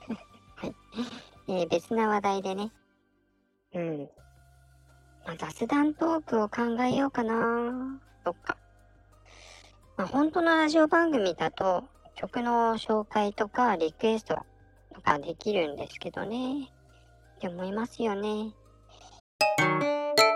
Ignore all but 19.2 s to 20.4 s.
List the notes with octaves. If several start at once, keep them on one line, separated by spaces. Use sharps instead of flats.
D#5 G#5 E7
D#3 F#3 C#7
D4
A4 E5 E6 D7